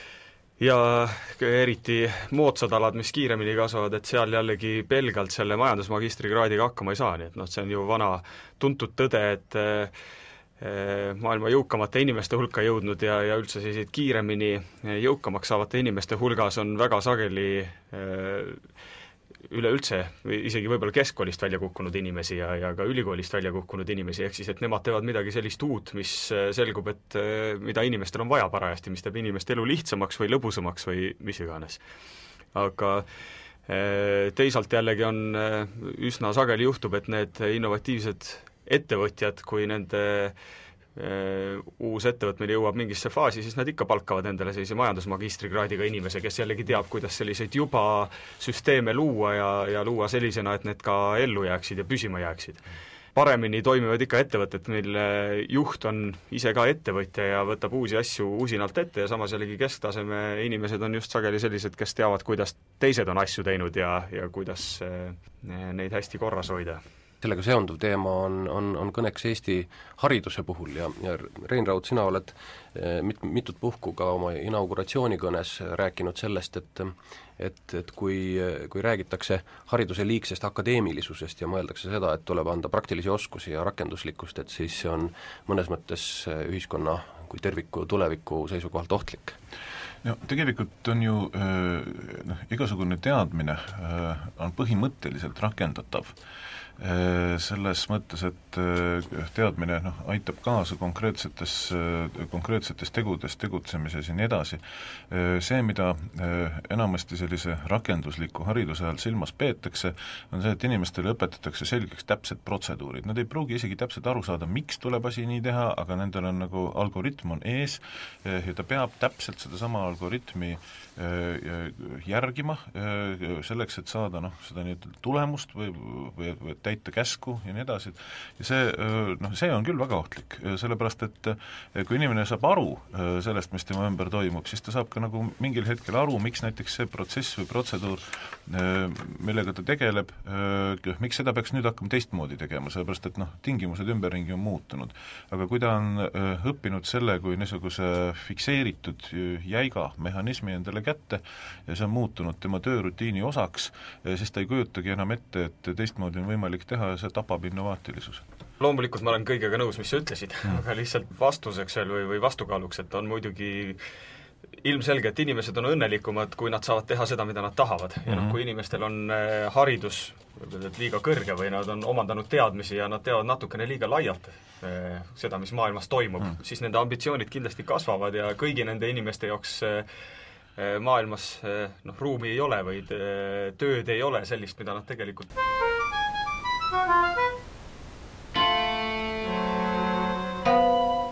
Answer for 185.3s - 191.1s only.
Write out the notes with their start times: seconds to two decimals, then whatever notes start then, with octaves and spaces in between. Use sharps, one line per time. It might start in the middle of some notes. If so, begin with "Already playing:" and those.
185.36 C5
185.61 A#4
185.79 D6
185.92 G#5
186.14 G#5
186.26 D6
186.44 B5
186.60 E6
186.72 F#4
186.88 F4
187.02 F5
187.17 B4
188.35 A3 F4 F#7
189.24 F#3 C5
190.45 B3 C5 F5 B5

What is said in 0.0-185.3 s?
Ja eriti moodsad alad, mis kiiremini kasvavad, et seal jällegi pelgalt selle majandusmagistrikraadiga hakkama ei saa, nii et noh, see on ju vana tuntud tõde, et äh, maailma jõukamate inimeste hulka jõudnud ja, ja üldse selliseid kiiremini jõukamaks saavate inimeste hulgas on väga sageli üleüldse isegi võib-olla keskkoolist välja kukkunud inimesi ja, ja ka ülikoolist välja kukkunud inimesi, ehk siis et nemad teevad midagi sellist uut, mis äh, selgub, et äh, mida inimestel on vaja parajasti, mis teeb inimeste elu lihtsamaks või lõbusamaks või mis iganes. aga äh, teisalt jällegi on, üsna sageli juhtub, et need innovatiivsed ettevõtjad, kui nende Äh, uus ettevõtmine jõuab mingisse faasi, siis nad ikka palkavad endale sellise majandusmagistrikraadiga inimese, kes jällegi teab, kuidas selliseid juba süsteeme luua ja, ja luua sellisena, et need ka ellu jääksid ja püsima jääksid. paremini toimivad ikka ettevõtted, mille juht on ise ka ettevõtja ja võtab uusi asju usinalt ette ja samas jällegi kesktaseme inimesed on just sageli sellised, kes teavad, kuidas teised on asju teinud ja, ja kuidas äh, neid hästi korras hoida sellega seonduv teema on, on, on kõneks Eesti hariduse puhul ja, ja Rein Raud, sina oled eh, mit-, mitut puhku ka oma inauguratsioonikõnes rääkinud sellest, et et, et kui, kui räägitakse hariduse liigsest akadeemilisusest ja mõeldakse seda, et tuleb anda praktilisi oskusi ja rakenduslikkust, et siis see on mõnes mõttes ühiskonna kui terviku tuleviku seisukohalt ohtlik? no tegelikult on ju noh, igasugune teadmine on põhimõtteliselt rakendatav selles mõttes, et äh, teadmine noh, aitab kaasa konkreetsetes, äh, konkreetsetes tegudes tegutsemises ja nii edasi. See, mida enamasti sellise rakendusliku hariduse all silmas peetakse, on see, et inimestele õpetatakse selgeks täpsed protseduurid, nad ei pruugi isegi täpselt aru saada, miks tuleb asi nii teha, aga nendel on nagu algoritm on ees ja ta peab täpselt sedasama algoritmi järgima, selleks, et saada noh, seda nii-öelda tulemust või, või, või täita käsku ja nii edasi, ja see noh, see on küll väga ohtlik, sellepärast et kui inimene saab aru sellest, mis tema ümber toimub, siis ta saab ka nagu mingil hetkel aru, miks näiteks see protsess või protseduur, millega ta tegeleb, miks seda peaks nüüd hakkama teistmoodi tegema, sellepärast et noh, tingimused ümberringi on muutunud. aga kui ta on õppinud selle kui niisuguse fikseeritud jäiga mehhanismi endale kätte ja see on muutunud tema töörutiini osaks, siis ta ei kujutagi enam ette, et teistmoodi on võimalik võimalik teha ja see tapab innovaatilisuse. loomulikult ma olen kõigega nõus, mis sa ütlesid mm., aga lihtsalt vastuseks veel või, või vastukaaluks, et on muidugi ilmselge, et inimesed on õnnelikumad, kui nad saavad teha seda, mida nad tahavad ja noh, mhm. kui inimestel on eh, haridus liiga kõrge või nad on omandanud teadmisi ja nad teavad natukene liiga laialt eh, seda, mis maailmas toimub mm, siis nende ambitsioonid kindlasti kasvavad ja kõigi nende inimeste jaoks Äh, maailmas äh, noh, ruumi ei ole või äh, tööd ei ole sellist, mida nad tegelikult